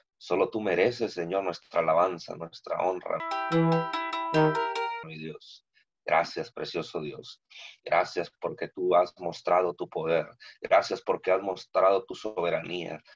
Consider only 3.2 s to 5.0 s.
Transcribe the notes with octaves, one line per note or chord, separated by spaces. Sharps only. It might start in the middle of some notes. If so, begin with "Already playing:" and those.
Already playing: E4
G4
E3 E4
G4
E4
E4
D#3 G4
A#4
A#4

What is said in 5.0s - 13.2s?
mi Dios. Gracias, precioso Dios. Gracias porque tú has mostrado tu poder. Gracias porque has mostrado tu soberanía.